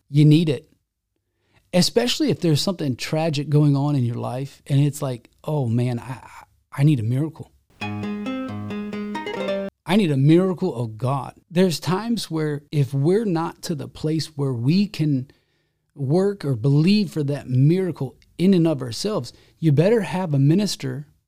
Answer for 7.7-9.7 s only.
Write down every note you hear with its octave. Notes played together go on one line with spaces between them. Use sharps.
G#2 G#5
G#3
C4
G#2
G#3
G#3
D#4 A#5
G#4
A#4
G3 C5
D5